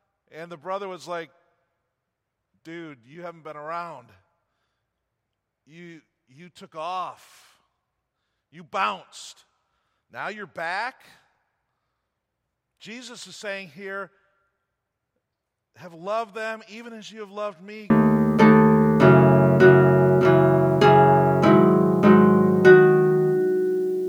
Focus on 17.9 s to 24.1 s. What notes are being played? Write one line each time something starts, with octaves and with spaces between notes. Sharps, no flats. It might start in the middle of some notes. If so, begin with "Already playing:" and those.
Already playing: D#2 D#3 A3 D#4
D#2 D#3 A3 D#4 A4
F#2 C#3 E3
F#2 C#3 E3 F#4
F#2 C#3 E3
F#2 C#3 E3 G#4
G#2 D#3 F#3 E4
G#2 D#3 F#3
D#3 F#4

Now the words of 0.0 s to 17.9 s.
and the brother was like, dude, you haven't been around. You, you took off. You bounced. Now you're back. Jesus is saying here, have loved them even as you have loved me.